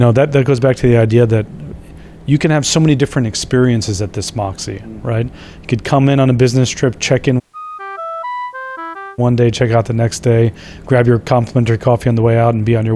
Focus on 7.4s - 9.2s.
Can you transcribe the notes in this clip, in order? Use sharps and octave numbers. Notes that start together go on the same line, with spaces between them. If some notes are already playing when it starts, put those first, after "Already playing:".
D#6
G4
E5
B5
C5
E4
G4